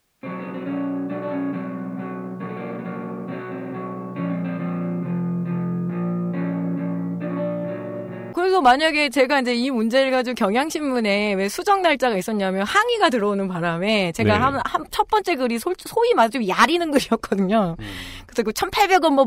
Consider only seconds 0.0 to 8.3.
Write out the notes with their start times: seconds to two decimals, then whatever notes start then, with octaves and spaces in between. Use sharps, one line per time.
0.23 B2 F#3 C4
0.40 B3
0.54 C4
0.66 B2 F#3 C#4
1.10 B2 F#3 D4
1.22 D4
1.31 C#4
1.53 B2 F#3 C4
1.96 B2 F#3
2.40 B2 F#3 A#3
2.49 A3
2.57 A#3
2.79 B3
2.84 B2 F#3 A#3
3.28 B2 F#3 C4
3.39 B3
3.51 C4
3.72 B2 F#3
4.16 A#2 F3 C#4
4.30 C4
4.44 C4
4.59 A#2 F3 C4
5.02 C3 F3
5.46 C3 F3
5.89 A#2 F3
6.34 A#2 F3 C#4
6.77 A#2 F3
7.21 F3 D4
7.24 A#2
7.29 C#4
7.37 D4
7.64 A#2 F#3
8.08 A#2 F#3